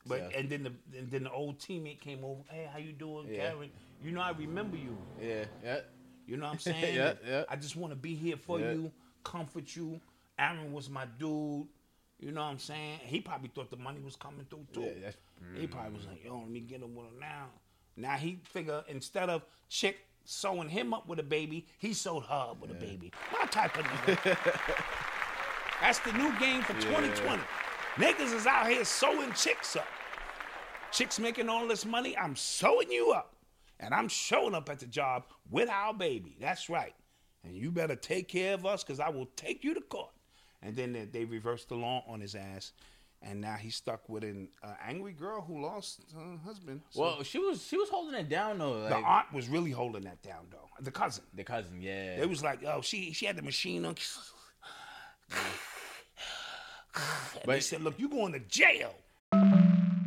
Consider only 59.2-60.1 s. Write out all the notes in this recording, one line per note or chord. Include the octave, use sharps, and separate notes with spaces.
G3
G3
F3